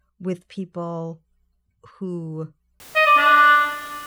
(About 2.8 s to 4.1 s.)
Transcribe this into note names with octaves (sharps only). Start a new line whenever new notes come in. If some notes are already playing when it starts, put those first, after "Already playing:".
D#5
D5
D4